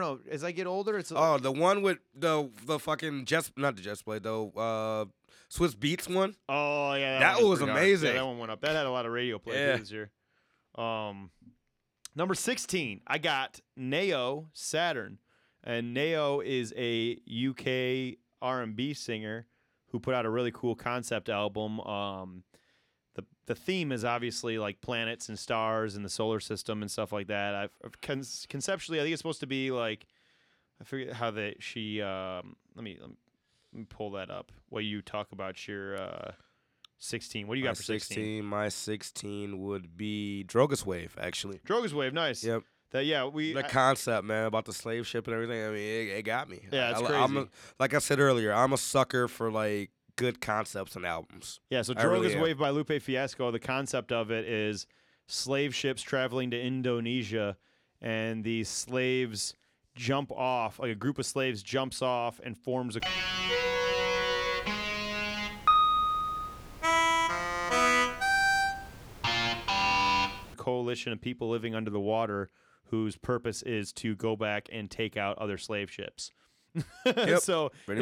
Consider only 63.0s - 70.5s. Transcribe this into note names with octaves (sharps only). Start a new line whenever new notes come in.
C#5 F#5
B4
G#3
D#6
E4
F3
B3 E4
G5
A#2 F4
B4 G5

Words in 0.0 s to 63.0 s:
know. As I get older, it's Oh, the one with the the fucking Jets, not the Jets play though. Uh, Swizz Beatz one. Oh yeah, That one was pretty amazing. Yeah, that one went up. That had a lot of radio play Yeah. this year. Um, number sixteen, I got NAO Saturn, and NAO is a UK R and B singer who put out a really cool concept album. Um, the the theme is obviously like planets and stars and the solar system and stuff like that. I've, con- conceptually, I think it's supposed to be like I forget how that she. Um, let me let me pull that up. What you talk about your uh, sixteen, what do you My got for sixteen? My sixteen would be Drogas Wave actually. Drogas Wave, nice. Yep. That yeah, we The I- concept, man, about the slave ship and everything. I mean, it, it got me. Yeah, it's I, I'm crazy. a, like I said earlier, I'm a sucker for like good concepts and albums. yeah. So Drogas really. Wave by Lupe Fiasco. The concept of it is slave ships traveling to Indonesia, and these slaves jump off. Like a group of slaves jumps off and forms a